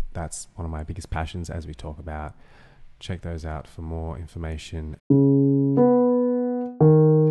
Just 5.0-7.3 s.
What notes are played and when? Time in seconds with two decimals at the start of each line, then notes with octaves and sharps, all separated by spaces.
5.10 C#3
5.77 B3
6.80 D#3